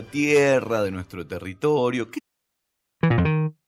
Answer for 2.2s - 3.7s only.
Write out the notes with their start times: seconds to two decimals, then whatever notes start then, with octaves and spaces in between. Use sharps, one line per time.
3.03 E3
3.10 A#2
3.18 F2
3.25 D#3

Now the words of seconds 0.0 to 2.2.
tierra, de nuestro territorio, ¿qué